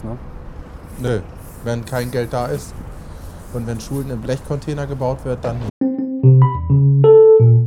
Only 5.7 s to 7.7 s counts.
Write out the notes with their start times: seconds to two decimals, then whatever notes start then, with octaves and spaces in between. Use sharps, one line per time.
5.81 C4
5.99 C4
6.23 C3
6.42 B5
6.55 E2
6.70 C#3
7.04 A4
7.40 A#2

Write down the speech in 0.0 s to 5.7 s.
Ne? nö, wenn kein Geld da ist und wenn Schulen in Blechcontainer gebaut wird, dann nicht.